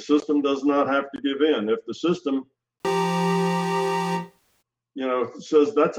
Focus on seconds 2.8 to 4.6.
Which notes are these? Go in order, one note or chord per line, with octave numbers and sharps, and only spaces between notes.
F3 G4 A#5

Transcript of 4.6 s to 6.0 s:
you know, says that's